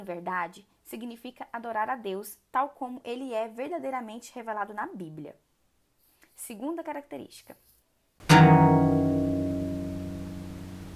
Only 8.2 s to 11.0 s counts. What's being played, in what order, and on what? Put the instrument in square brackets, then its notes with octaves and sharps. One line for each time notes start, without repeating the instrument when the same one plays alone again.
[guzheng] F#2 D#3 E3 F#3 C#4 A#5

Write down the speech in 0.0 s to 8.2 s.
verdade significa adorar a Deus tal como ele é verdadeiramente revelado na Bíblia. Segunda característica: